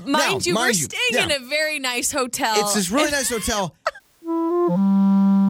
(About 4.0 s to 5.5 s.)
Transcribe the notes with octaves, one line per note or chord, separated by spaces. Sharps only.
E4
F4
F3
G3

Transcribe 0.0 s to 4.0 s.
Mind Now, you, we're you, staying in a very nice hotel. It's this really nice hotel,